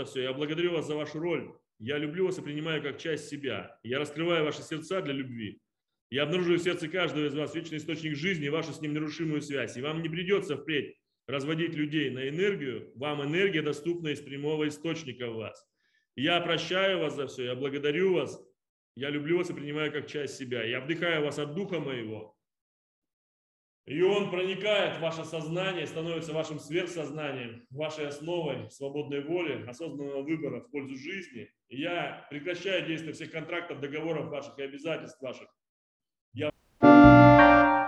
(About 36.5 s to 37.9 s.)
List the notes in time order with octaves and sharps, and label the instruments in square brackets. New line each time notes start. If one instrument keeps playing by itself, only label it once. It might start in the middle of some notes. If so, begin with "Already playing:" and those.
[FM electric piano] B2 D3 [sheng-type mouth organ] D4 F5
[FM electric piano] B1
C#5 G5 A#5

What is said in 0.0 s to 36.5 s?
все, я благодарю вас за вашу роль. Я люблю вас и принимаю как часть себя. Я раскрываю ваши сердца для любви. Я обнаруживаю в сердце каждого из вас вечный источник жизни и вашу с ним нерушимую связь. И вам не придется впредь разводить людей на энергию, вам энергия доступна из прямого источника в вас. Я прощаю вас за все, я благодарю вас, я люблю вас и принимаю как часть себя. Я вдыхаю вас от Духа моего, и он проникает в ваше сознание, становится вашим сверхсознанием, вашей основой свободной воли, осознанного выбора в пользу жизни. И я прекращаю действие всех контрактов, договоров ваших и обязательств ваших. Я